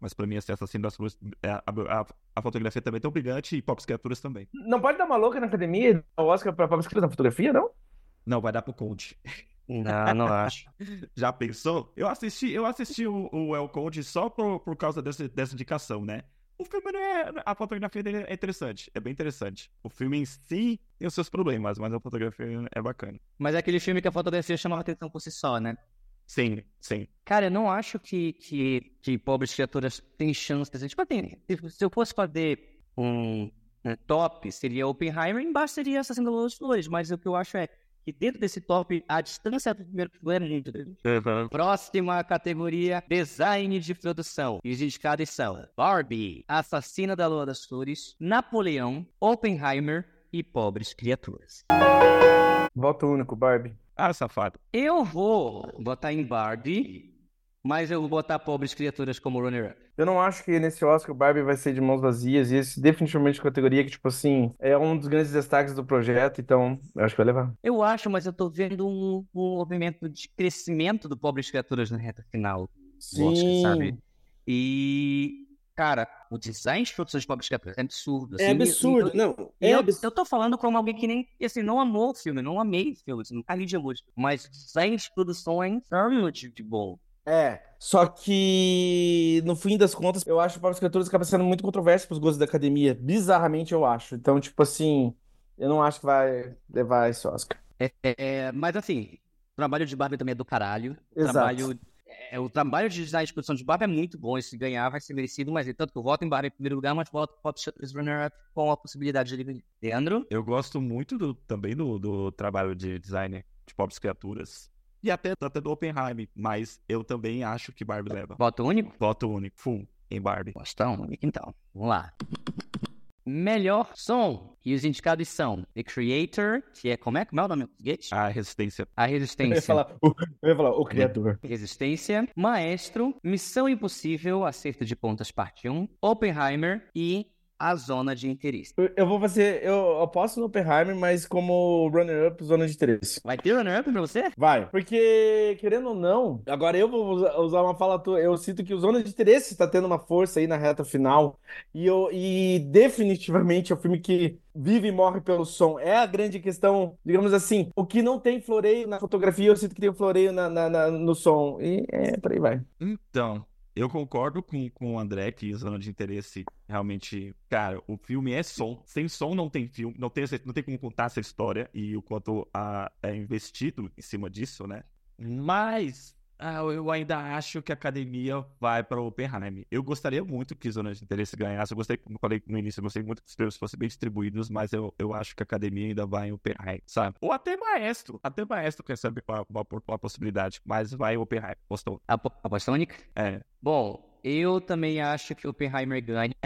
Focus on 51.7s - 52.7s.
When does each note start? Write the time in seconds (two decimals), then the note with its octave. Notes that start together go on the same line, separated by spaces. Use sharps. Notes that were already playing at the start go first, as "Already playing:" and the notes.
Already playing: F2 D#3 F5 G#5
51.81 C#5
52.01 B4
52.21 B4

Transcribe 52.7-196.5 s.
Voto único, Barbie. Ah, safado. Eu vou botar em Barbie, mas eu vou botar Pobres Criaturas como runner-up. Eu não acho que nesse Oscar o Barbie vai ser de mãos vazias, e esse definitivamente é uma categoria que, tipo assim, é um dos grandes destaques do projeto, então eu acho que vai levar. Eu acho, mas eu tô vendo um, um movimento de crescimento do Pobres Criaturas na reta final. do Oscar, sabe? E, cara, o design de produção de Pobres Criaturas é absurdo. É assim, absurdo. e- Não, é eu, absurdo. eu tô falando como alguém que nem, assim, não amou o filme, não amei o filme, assim, não tá ali de música. Mas o design de produção é insanamente de bom. É, só que no fim das contas, eu acho que o Pablo Escrituras acaba sendo muito controverso pros gostos da academia. Bizarramente, eu acho. Então, tipo assim, eu não acho que vai levar esse Oscar. É, é, mas assim, o trabalho de Barbie também é do caralho. O Exato. trabalho, é, o trabalho de design de produção de Barbie é muito bom. E se ganhar, vai ser merecido. Mas tanto que eu voto em Barbie em primeiro lugar, mas voto em Pop Shutters Runner-Up com a possibilidade de ele ganhar. Leandro? Eu gosto muito do, também do, do trabalho de designer de Pobres Criaturas. E até, até do Oppenheim. Mas eu também acho que Barbie leva. Voto único? Voto único, full, em Barbie. Gostão? Então, vamos lá. Melhor som. E os indicados são The Creator, que é como é? Como é o nome? A resistência. A Eu ia Resistência. falar, o, eu ia falar, o criador. Resistência, Maestro, Missão Impossível, Acerto de Pontas, parte 1, Oppenheimer e A Zona de Interesse. Eu, eu vou fazer, eu aposto no Oppenheimer, mas como runner-up, zona de interesse. Vai ter runner-up pra você? Vai. Porque, querendo ou não, agora eu vou usa- usar uma fala tua. Eu sinto que o Zona de Interesse está tendo uma força aí na reta final. E, eu, e definitivamente é o filme que vive e morre pelo som. É a grande questão, digamos assim. O que não tem floreio na fotografia, eu sinto que tem o floreio na, na- na- no som. E é, por aí vai. Então, eu concordo com, com o André que zona de interesse realmente. Cara, o filme é som. Sem som não tem filme, não tem, não tem como contar essa história e o quanto a, é investido em cima disso, né? Mas ah, eu ainda acho que a academia vai para o Oppenheim. Eu gostaria muito que Zona de Interesse ganhasse. Eu gostei, como eu falei no início, eu gostei muito que os prêmios fossem bem distribuídos, mas eu, eu acho que a academia ainda vai em Oppenheim, sabe? Ou até Maestro. Até Maestro recebe uma, uma, uma possibilidade, mas vai em Oppenheim. Gostou? Apo- Aposta única? É. Bom, eu também acho que o Oppenheimer ganha.